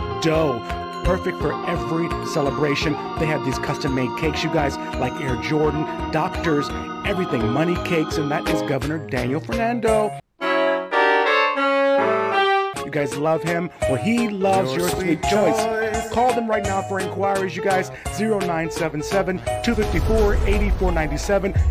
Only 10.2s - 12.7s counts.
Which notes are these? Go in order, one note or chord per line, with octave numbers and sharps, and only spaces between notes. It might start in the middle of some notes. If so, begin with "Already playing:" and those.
F#3 C#4 E4
D4 D#4 F#4 G4 A#4
D4 A4 C5 C#5
C#4
A2 G3 A3
G4